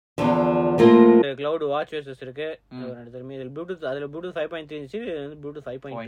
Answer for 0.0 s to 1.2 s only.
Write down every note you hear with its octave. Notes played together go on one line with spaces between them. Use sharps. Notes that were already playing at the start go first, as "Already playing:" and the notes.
E2 D3 F3
A2 F3 A#3 F4 A#4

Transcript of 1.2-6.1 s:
cloud watch versus இருக்கு. ரெண்டு தரமே இதுல ப்ளூடூத் அதுல ப்ளூடூத் ஃபைவ் பாயிண்ட் த்ரீ இருந்துச்சு இது வந்து ப்ளூடூத் ஃபைவ் பாயிண்ட்